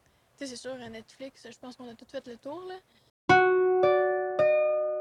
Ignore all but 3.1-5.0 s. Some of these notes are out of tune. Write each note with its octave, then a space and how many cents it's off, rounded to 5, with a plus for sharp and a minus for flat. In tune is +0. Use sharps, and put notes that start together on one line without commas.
F#4 -5
D5 -10
D#5 -35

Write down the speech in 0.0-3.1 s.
Tu sais, c'est sûr, à Netflix, je pense qu'on a tout fait le tour, là.